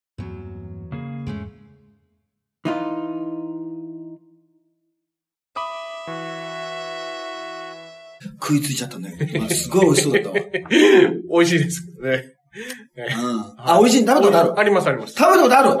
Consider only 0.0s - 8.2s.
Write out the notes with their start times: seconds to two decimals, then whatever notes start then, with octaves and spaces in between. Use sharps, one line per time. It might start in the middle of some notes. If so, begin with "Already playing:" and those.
0.18 E2 G2 F#3 A#3 C4
0.92 C#3 A#3 G#4
1.27 E2 G#2 G#3 A3 C#4
2.65 E3 D#4 F4
5.56 E5 B5 D6 D#6
6.07 E3 F#4